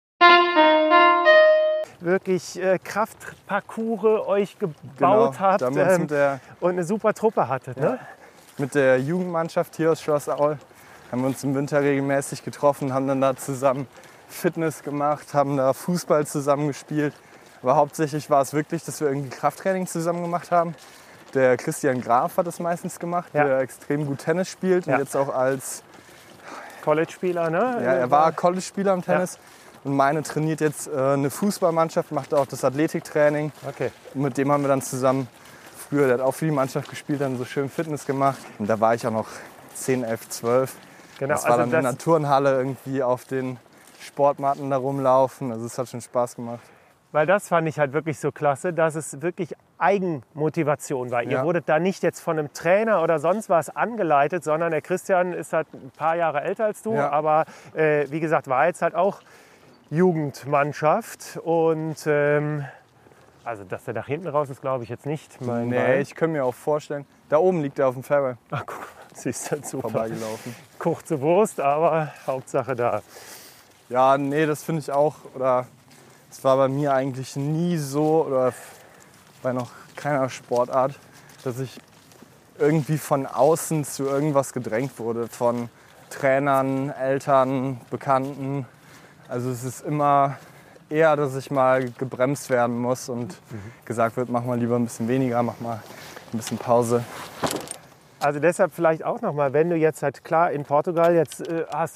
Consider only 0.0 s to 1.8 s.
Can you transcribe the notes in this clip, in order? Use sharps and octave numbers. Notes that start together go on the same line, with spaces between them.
F4
D#4
F4
D#5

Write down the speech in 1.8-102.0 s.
wirklich äh, Kraftparcours euch gebaut genau, habt ähm, und eine super Truppe hattet. Ne? Ja. Mit der Jugendmannschaft hier aus Schloss Aul haben wir uns im Winter regelmäßig getroffen, haben dann da zusammen Fitness gemacht, haben da Fußball zusammen gespielt. Aber hauptsächlich war es wirklich, dass wir irgendwie Krafttraining zusammen gemacht haben. Der Christian Graf hat das meistens gemacht, ja. der extrem gut Tennis spielt und jetzt auch als College-Spieler, ne? Ja, er war College-Spieler im Tennis. Und meine trainiert jetzt äh, eine Fußballmannschaft, macht auch das Athletiktraining. Okay. Mit dem haben wir dann zusammen früher, der hat auch für die Mannschaft gespielt, dann so schön Fitness gemacht. Und da war ich auch noch 10, 11, 12. Genau, das war also dann in der Turnhalle irgendwie auf den Sportmatten da rumlaufen. Also es hat schon Spaß gemacht. Weil das fand ich halt wirklich so klasse, dass es wirklich Eigenmotivation war. Ja. Ihr wurdet da nicht jetzt von einem Trainer oder sonst was angeleitet, sondern der Christian ist halt ein paar Jahre älter als du, ja. aber äh, wie gesagt, war jetzt halt auch Jugendmannschaft und ähm, also dass der nach hinten raus ist, glaube ich jetzt nicht. Mein nee, Ball. ich könnte mir auch vorstellen, da oben liegt er auf dem Fairway. Ach guck, siehst du super. Vorbeigelaufen. Kurze Wurst, aber Hauptsache da. Ja, nee, das finde ich auch, oder es war bei mir eigentlich nie so oder bei noch keiner Sportart, dass ich irgendwie von außen zu irgendwas gedrängt wurde. Von Trainern, Eltern, Bekannten. Also es ist immer eher, dass ich mal gebremst werden muss und mhm. gesagt wird, mach mal lieber ein bisschen weniger, mach mal ein bisschen Pause. Also deshalb vielleicht auch nochmal, wenn du jetzt halt klar in Portugal, jetzt äh, hast